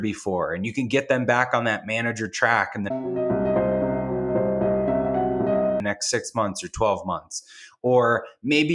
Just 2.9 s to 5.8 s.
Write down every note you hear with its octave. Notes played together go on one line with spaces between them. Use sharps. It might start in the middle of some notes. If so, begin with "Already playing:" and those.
Already playing: C3 E5
F#3
D#5
C2
D#5
C2 C5
C3
F#3
D#5
C2 C5
C2 D#5
C3 E5
E5
F#3 F#5
C2
D#5
E5